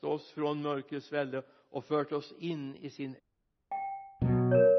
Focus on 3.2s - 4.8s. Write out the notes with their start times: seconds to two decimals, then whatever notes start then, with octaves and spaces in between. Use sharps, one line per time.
3.71 G5
4.22 B2 F#3
4.51 A#4 C#5